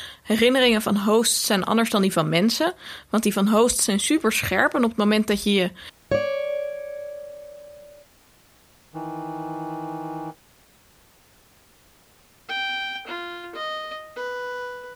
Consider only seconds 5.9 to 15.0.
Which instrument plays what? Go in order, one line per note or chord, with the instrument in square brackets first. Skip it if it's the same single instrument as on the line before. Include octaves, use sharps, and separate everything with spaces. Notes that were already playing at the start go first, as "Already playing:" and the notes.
[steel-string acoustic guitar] C#5 D5
[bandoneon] D#3 E3
[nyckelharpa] G5
F4
D#5
B4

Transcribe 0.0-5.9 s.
herinneringen van hosts zijn anders dan die van mensen. Want die van hosts zijn super scherp. En op het moment dat je je